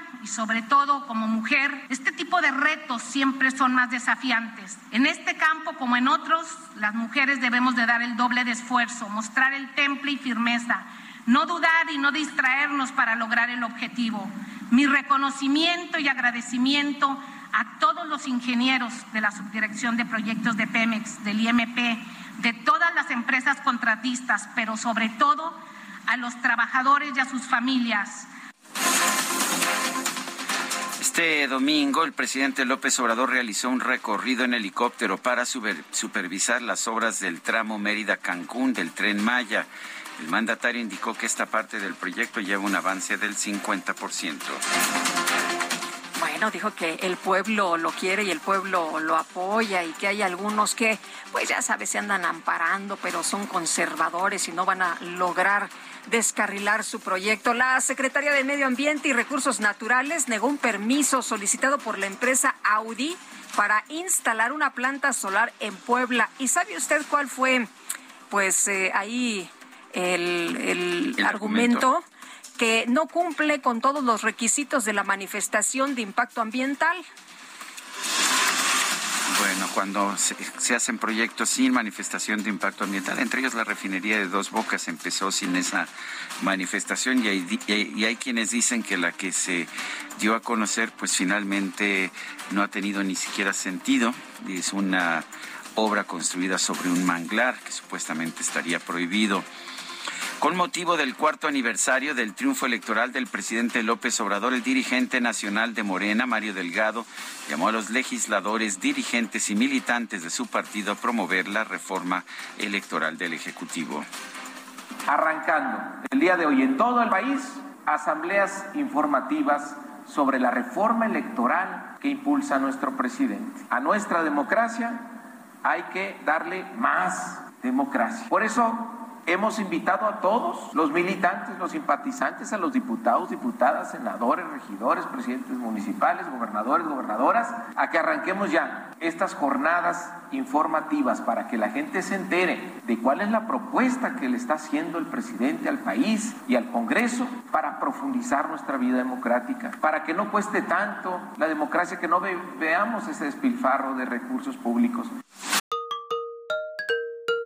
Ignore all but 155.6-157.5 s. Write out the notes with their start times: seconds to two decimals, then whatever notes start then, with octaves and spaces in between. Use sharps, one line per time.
155.72 A#4 D#6
155.91 D6
156.11 A#4 D#6
156.50 D#5 F6
156.79 G#6
156.89 A#4 G6
157.28 A#4 F6